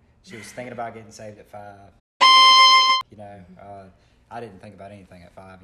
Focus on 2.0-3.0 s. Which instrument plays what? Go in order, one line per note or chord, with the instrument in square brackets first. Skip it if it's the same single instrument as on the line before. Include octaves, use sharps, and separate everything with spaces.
[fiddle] C6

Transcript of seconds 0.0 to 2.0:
she was thinking about getting saved at five.